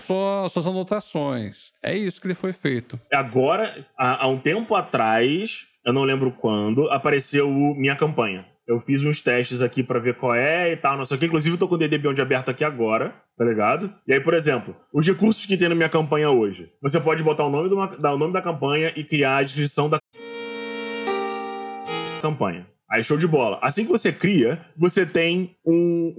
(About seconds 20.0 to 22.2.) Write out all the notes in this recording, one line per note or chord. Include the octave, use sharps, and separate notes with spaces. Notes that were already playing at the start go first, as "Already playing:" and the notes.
A3 C#4 A#4
G4
E3 G#4 A#4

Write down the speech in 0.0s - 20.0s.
sua, suas anotações. É isso que ele foi feito. Agora, há, há um tempo atrás, eu não lembro quando, apareceu Minha Campanha. Eu fiz uns testes aqui para ver qual é e tal, não sei o que. Inclusive, eu tô com o DD Beyond aberto aqui agora, tá ligado? E aí, por exemplo, os recursos que tem na minha campanha hoje. Você pode botar o nome, do, o nome da campanha e criar a descrição da